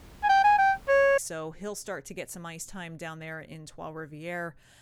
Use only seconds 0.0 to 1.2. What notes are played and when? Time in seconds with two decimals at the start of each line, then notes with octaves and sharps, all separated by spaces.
0.23 G#5
0.29 G5
0.44 G#5
0.59 G5
0.89 C#5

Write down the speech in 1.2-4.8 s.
So he'll start to get some ice time down there in Trois Rivières.